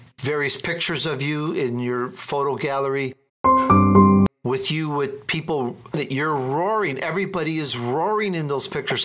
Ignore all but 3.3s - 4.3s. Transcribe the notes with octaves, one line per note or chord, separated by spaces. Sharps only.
C4 C6
G2 D6
G3 C6